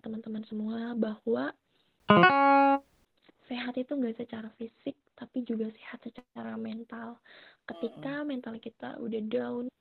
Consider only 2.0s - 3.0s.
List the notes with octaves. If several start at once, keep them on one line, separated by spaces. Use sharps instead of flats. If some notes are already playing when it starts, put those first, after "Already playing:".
G#3
F3
F#4
C#4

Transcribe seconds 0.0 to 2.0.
teman-teman semua bahwa